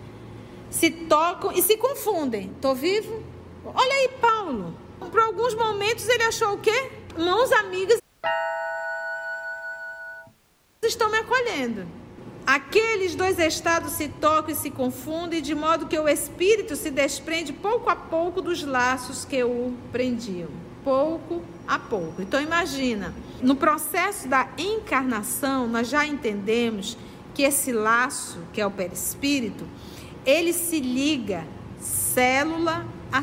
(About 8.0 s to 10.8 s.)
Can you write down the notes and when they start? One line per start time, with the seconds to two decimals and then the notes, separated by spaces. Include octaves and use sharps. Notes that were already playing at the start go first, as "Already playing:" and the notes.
8.24 E5 G#5 A#5 F#6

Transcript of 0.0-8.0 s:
Se tocam e se confundem. Estou vivo? Olha aí, Paulo. Por alguns momentos ele achou o quê? Mãos amigas